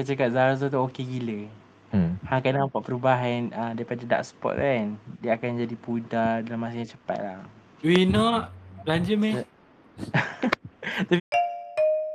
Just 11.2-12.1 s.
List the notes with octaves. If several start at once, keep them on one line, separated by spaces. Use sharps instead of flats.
D5 F5
D#5